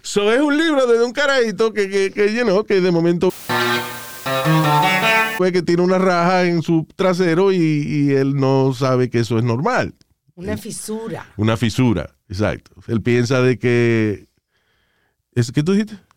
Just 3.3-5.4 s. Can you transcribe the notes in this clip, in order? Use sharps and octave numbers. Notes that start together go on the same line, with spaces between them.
A#2
C3
D#3
D3
F#3
A3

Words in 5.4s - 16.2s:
ve que tiene una raja en su trasero y, y él no sabe que eso es normal. Una fisura. Una fisura, exacto. Él piensa de que... ¿Es qué tú dijiste?